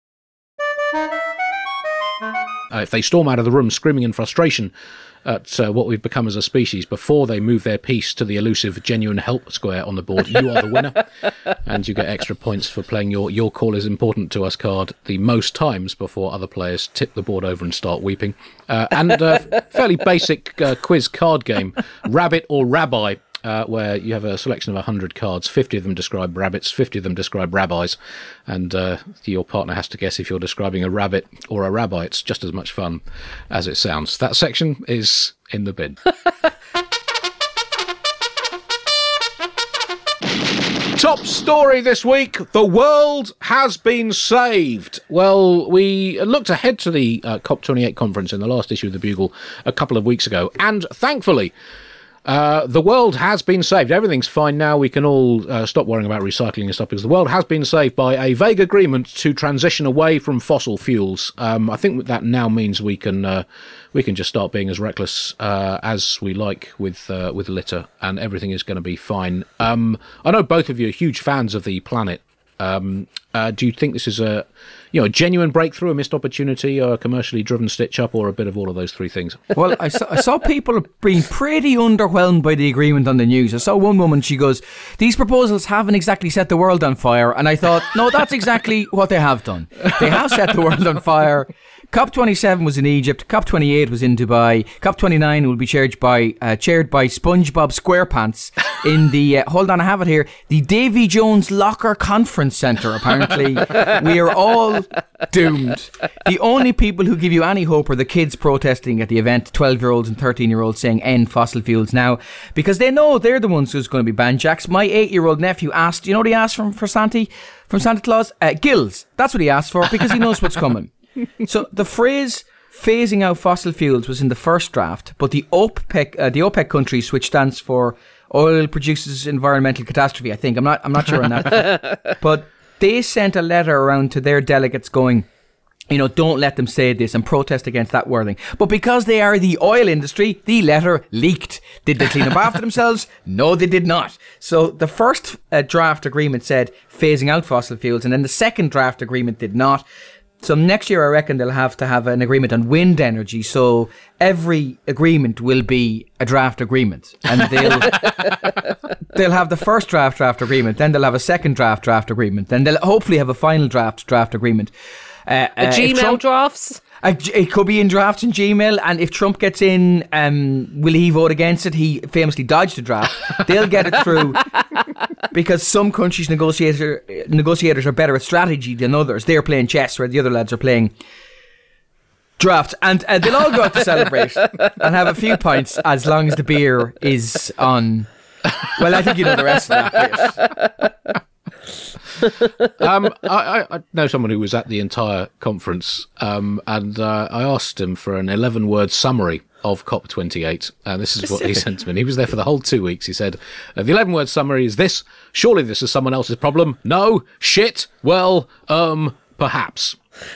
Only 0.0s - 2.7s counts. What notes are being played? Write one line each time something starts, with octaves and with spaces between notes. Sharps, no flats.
D5
D5
D#4
E5
F#5
G5
C#6
D#5
C6
A3
F#5
D#6